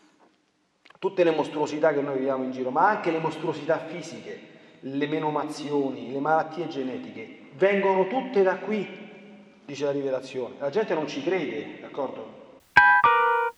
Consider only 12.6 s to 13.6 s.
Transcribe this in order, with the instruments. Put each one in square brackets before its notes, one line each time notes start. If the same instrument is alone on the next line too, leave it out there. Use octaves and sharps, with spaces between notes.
[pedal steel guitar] G#5 B5 G6
A#4 B4 A#5 D6